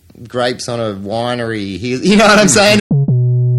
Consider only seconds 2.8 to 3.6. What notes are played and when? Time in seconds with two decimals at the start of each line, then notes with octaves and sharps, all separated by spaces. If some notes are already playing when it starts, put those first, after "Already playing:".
2.91 C#3
3.08 B2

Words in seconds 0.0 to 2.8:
grapes on a winery. Here's, you know what I'm saying?